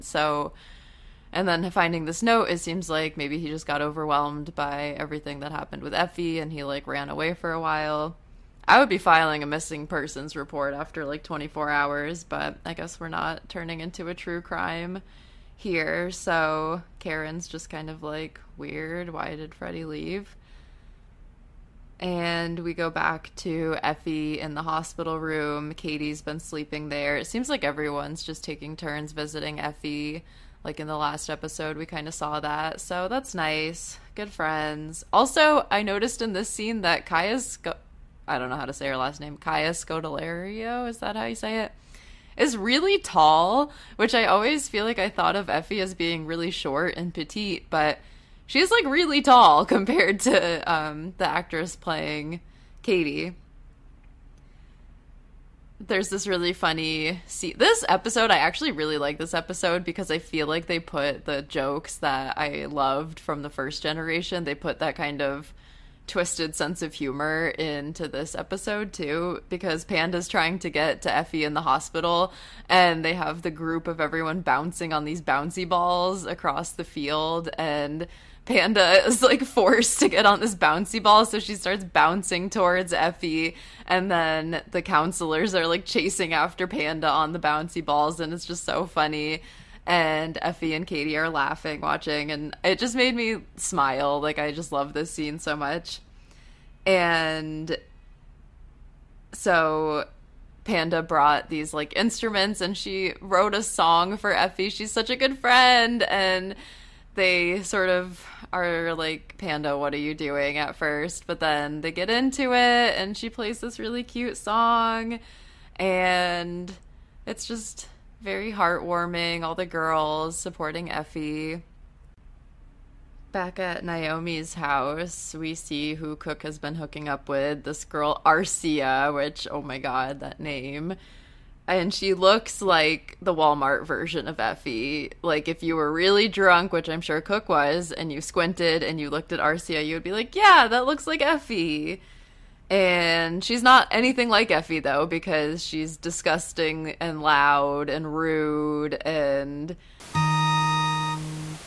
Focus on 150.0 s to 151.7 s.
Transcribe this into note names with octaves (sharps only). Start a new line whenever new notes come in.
D#3 A#5 D#6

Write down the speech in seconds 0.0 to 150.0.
So, and then finding this note, it seems like maybe he just got overwhelmed by everything that happened with Effie and he like ran away for a while. I would be filing a missing persons report after like 24 hours, but I guess we're not turning into a true crime here. So Karen's just kind of like, weird. Why did Freddie leave? and we go back to Effie in the hospital room. Katie's been sleeping there. It seems like everyone's just taking turns visiting Effie. Like in the last episode, we kind of saw that. So that's nice. Good friends. Also, I noticed in this scene that Kaya Sc- I don't know how to say her last name. Kaya Scodelario, is that how you say it? Is really tall, which I always feel like I thought of Effie as being really short and petite, but she's like really tall compared to um, the actress playing Katie. There's this really funny see this episode I actually really like this episode because I feel like they put the jokes that I loved from the first generation they put that kind of twisted sense of humor into this episode too because Panda's trying to get to Effie in the hospital and they have the group of everyone bouncing on these bouncy balls across the field and Panda is like forced to get on this bouncy ball, so she starts bouncing towards Effie, and then the counselors are like chasing after Panda on the bouncy balls, and it's just so funny. And Effie and Katie are laughing, watching, and it just made me smile. Like, I just love this scene so much. And so Panda brought these like instruments and she wrote a song for Effie. She's such a good friend. And they sort of are like, Panda, what are you doing at first? But then they get into it and she plays this really cute song. And it's just very heartwarming. All the girls supporting Effie. Back at Naomi's house, we see who Cook has been hooking up with this girl, Arcia, which, oh my god, that name and she looks like the Walmart version of Effie. Like if you were really drunk, which I'm sure Cook was, and you squinted and you looked at Arcia, you would be like, "Yeah, that looks like Effie." And she's not anything like Effie though, because she's disgusting and loud and rude and